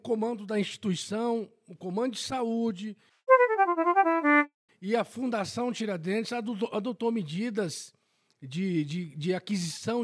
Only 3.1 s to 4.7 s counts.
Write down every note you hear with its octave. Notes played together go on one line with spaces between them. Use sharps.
C5
B4
A4
G4
F4
E4
F4
G4
E4
D4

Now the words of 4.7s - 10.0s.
e a Fundação Tiradentes adotou, adotou medidas de, de, de, aquisição